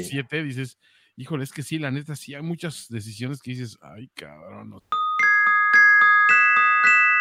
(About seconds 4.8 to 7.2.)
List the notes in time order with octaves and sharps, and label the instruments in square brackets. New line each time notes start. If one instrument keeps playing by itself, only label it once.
[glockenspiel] D#6
G#6 C7
D#6
G#6 C7
D#6
F#6 B6 E7
D#6
F#6 B6 E7